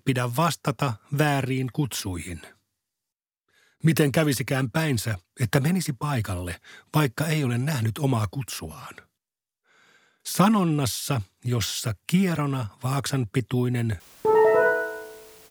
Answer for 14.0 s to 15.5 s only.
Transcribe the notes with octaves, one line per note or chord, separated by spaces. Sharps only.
A4
A#5
E5
B4